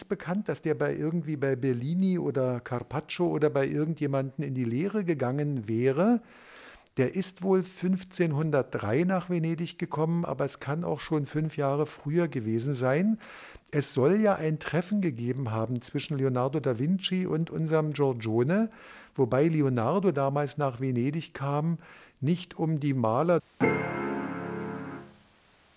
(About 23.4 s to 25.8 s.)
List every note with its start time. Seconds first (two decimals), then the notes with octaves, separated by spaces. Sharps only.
23.61 F2 G#2 C#3 A4 C7